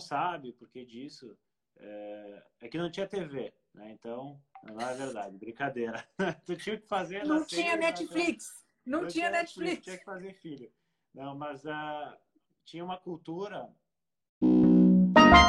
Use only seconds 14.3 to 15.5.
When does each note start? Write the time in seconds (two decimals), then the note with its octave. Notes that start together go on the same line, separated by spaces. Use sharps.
14.42 B1
14.63 F#3
15.16 G1 A#3 D#5 A#5
15.32 D2 F5 C6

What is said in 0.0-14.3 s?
sabe o porquê disso, é, é, que não tinha TV, né? Então, não é verdade, brincadeira. tu tinha que fazer. Não tinha Netflix. Não, não, tinha, Netflix. Netflix. Tinha que fazer filho. Não, mas uh, tinha uma cultura,